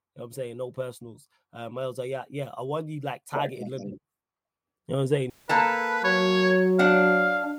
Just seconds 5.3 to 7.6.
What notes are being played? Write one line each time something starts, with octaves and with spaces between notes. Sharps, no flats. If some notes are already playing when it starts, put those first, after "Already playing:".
A#3 A4 B4 A5
F#3 C#5
D4 F5 F#5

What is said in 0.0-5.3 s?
You know what I'm saying? No personals. Um, I was like, yeah, yeah. I want you like targeted. Lindelof. You know what I'm saying?